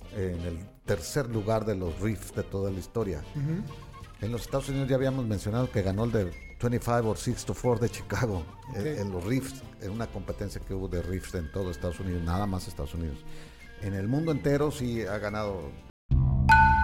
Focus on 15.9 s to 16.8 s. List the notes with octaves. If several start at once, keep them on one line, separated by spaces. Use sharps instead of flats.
D#1 C2
A5 F#6